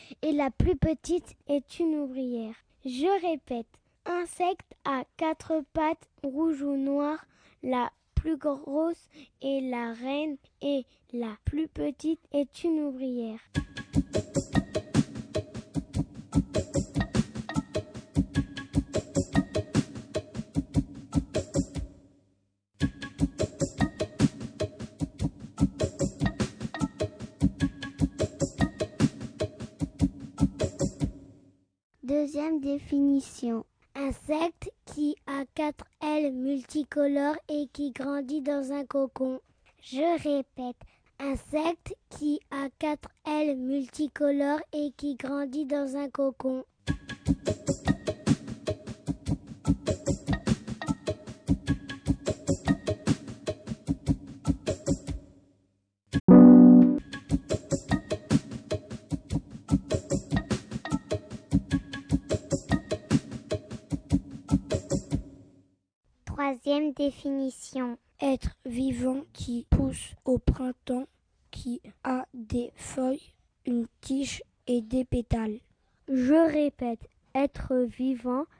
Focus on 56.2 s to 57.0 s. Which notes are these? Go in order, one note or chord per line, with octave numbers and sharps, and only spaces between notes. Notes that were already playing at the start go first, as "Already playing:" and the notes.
F#3 B3 D4